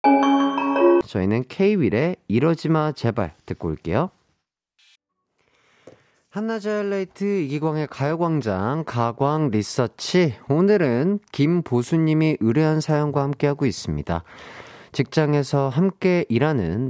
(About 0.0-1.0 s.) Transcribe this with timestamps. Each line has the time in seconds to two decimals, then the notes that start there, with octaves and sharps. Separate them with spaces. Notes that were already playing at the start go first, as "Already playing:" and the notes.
0.04 C#4 G#4 C#5 G#5
0.23 C#6
0.40 C#6
0.58 A#5
0.76 F4 G#4 C#5 A#5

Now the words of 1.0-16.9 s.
저희는 K-윌의 이러지마 제발 듣고 올게요. 하이라이트 이기광의 가요광장 가광 리서치 오늘은 김보수님이 의뢰한 사연과 함께하고 있습니다. 직장에서 함께 일하는